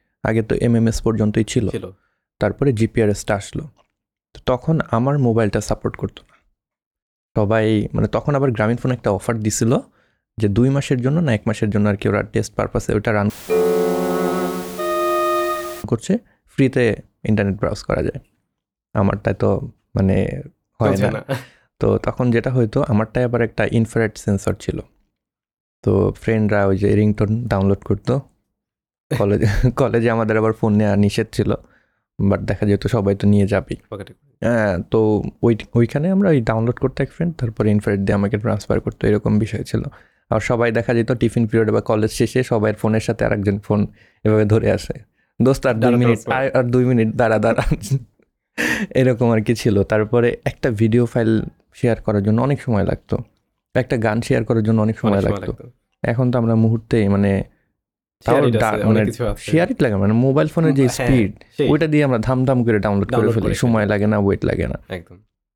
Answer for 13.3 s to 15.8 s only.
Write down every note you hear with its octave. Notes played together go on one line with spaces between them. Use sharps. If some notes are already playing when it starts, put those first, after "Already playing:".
F2 F#3 A4
F4 D#5